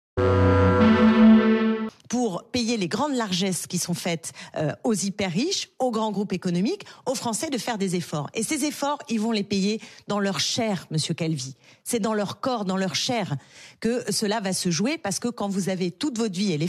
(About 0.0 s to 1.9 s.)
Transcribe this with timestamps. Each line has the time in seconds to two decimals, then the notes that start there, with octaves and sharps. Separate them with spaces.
0.18 F#2 B2
0.80 A3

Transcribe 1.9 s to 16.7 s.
pour payer les grandes largesses qui sont faites euh, aux hyper riches, aux grands groupes économiques, aux Français de faire des efforts. Et ces efforts, ils vont les payer dans leur chair, Monsieur Calvi. C'est dans leur corps, dans leur chair que cela va se jouer, parce que quand vous avez toute votre vie, et les